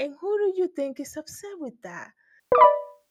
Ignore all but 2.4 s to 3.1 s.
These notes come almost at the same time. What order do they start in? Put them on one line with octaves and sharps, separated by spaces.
B4 D6 D#5 B5 D5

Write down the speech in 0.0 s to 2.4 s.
And who do you think is upset with that?